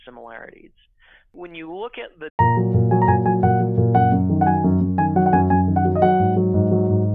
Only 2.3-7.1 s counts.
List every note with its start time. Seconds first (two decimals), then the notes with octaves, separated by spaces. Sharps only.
2.39 A#2 A#5
2.57 F#3
2.74 A#2
2.91 F#3 G#5
3.02 A#5
3.08 A#2 G#5
3.25 F#3 G#5
3.43 A#2 F#5
3.60 F#3
3.77 A#2
3.95 F#2 F#5
4.12 F#2
4.29 D#3
4.41 F#5
4.46 F#3 G#5
4.64 F#2
4.81 F#2
4.98 D#3 G#5
5.16 F#3 F#5
5.26 F#5
5.33 F#2 G#5
5.50 F#2 G#5
5.68 D#3
5.76 F#5
5.85 F#3
5.95 D#5
6.02 F#3 F#5
6.19 G#2
6.36 F#3
6.54 G#2
6.71 F#3
6.89 G#2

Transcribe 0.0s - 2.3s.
similarities. When you look at the